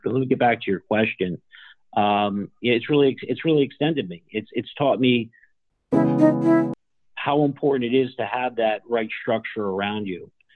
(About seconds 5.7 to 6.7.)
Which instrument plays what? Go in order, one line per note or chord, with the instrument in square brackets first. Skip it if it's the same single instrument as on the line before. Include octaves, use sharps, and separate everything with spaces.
[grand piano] C#3 E3 G#3 B3 [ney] E4
[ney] D#4
E4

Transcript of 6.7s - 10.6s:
how important it is to have that right structure around you